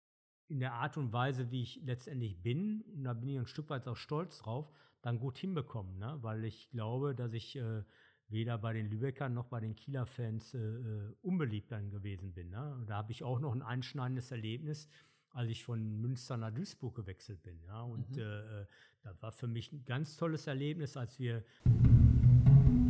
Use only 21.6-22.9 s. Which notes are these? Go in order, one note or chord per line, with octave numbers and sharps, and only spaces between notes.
A#2
D1
D4
B2
C#3
B3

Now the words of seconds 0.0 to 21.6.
in der Art und Weise, wie ich letztendlich bin, und da bin ich ein Stück weit auch stolz drauf, dann gut hinbekommen, ne? weil ich glaube, dass ich äh, weder bei den Lübeckern noch bei den Kieler Fans äh, äh, unbeliebt dann gewesen bin. Ne? Da habe ich auch noch ein einschneidendes Erlebnis, als ich von Münster nach Duisburg gewechselt bin. Ja? Und mhm. äh, das war für mich ein ganz tolles Erlebnis, als wir